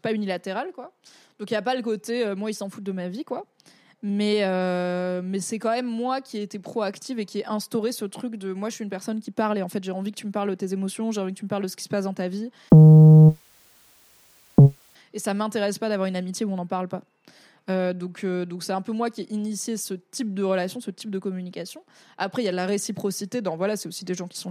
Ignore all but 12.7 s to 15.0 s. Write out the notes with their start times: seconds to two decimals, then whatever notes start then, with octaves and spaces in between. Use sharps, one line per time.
12.72 D#3
14.58 C#3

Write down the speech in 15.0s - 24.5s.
et ça m'intéresse pas d'avoir une amitié où on n'en parle pas. Euh, donc, euh, donc c'est un peu moi qui ai initié ce type de relation, ce type de communication. Après, il y a de la réciprocité dans voilà, c'est aussi des gens qui sont